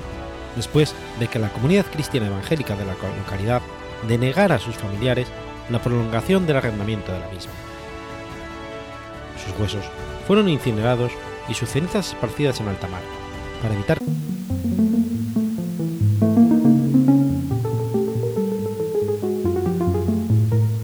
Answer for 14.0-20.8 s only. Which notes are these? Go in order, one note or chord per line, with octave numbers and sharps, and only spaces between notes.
B3
D#3 A#3
F#3
F#2 C4
A#3
F#3
A3
A3 A#3
A2
A3
F3
E3
G#2
E3 A3
A#3
E3
D#4
C#3 A#3
C#3
C4
C#3 C#4
F2
A#2 G4
A4
A#2
A4
A3 G4
A4
A#2
A#4
G3 A4
A4
G#2
A4
E3 A4
G#4
G#2
G#4
G#3 F#4
F#2 F4
F#4
F3 G4
F4
F#2
G#4
A3
A2
A2 A#4